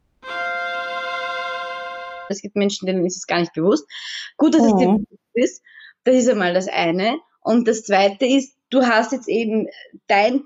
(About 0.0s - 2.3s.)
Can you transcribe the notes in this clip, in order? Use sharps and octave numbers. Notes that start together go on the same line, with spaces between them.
C5 F5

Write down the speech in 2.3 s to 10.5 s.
es gibt Menschen, denen ist es gar nicht bewusst. Gut, dass mhm. es dir mhm. bewusst ist. Das ist einmal das eine. Und das zweite ist, du hast jetzt eben, dein